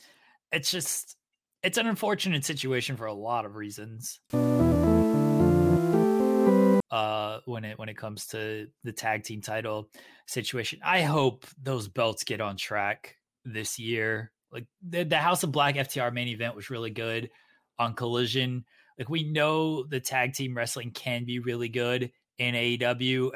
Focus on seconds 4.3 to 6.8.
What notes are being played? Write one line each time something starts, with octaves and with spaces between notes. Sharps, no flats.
B2 D4
E2 E4
D4
A3 E4
D3
F2 F4
E3
A3 G4
C4
G3 B4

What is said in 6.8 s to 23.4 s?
Uh, when it when it comes to the tag team title situation, I hope those belts get on track this year. Like the, the House of Black FTR main event was really good on Collision. Like we know the tag team wrestling can be really good in AEW.